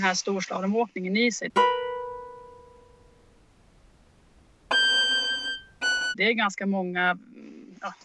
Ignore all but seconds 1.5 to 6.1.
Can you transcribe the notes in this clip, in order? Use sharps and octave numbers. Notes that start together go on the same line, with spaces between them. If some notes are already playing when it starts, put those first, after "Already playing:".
A#4 B4 B5
G6
F#6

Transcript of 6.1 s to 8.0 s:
Det är ganska många ja,